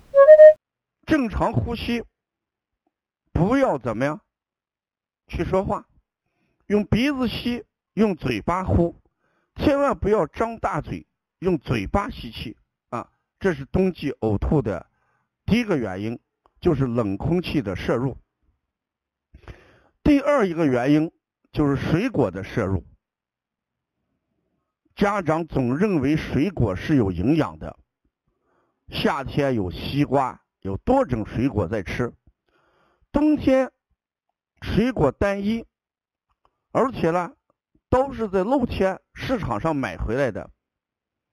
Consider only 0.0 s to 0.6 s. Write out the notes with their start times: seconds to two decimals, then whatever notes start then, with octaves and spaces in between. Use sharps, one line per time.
0.15 C#5
0.27 D#5
0.38 D#5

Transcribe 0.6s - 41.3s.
正常呼吸，不要怎么样去说话，用鼻子吸，用嘴巴呼，千万不要张大嘴，用嘴巴吸气啊！这是冬季呕吐的第一个原因。就是冷空气的摄入。第二一个原因就是水果的摄入。家长总认为水果是有营养的，夏天有西瓜，有多种水果在吃，冬天水果单一，而且呢都是在露天市场上买回来的，